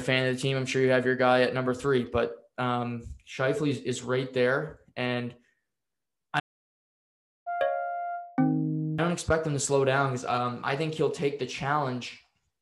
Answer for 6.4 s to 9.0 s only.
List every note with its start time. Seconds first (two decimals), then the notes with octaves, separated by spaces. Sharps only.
7.46 F5
7.61 C#5 D#5
8.38 D#3 C4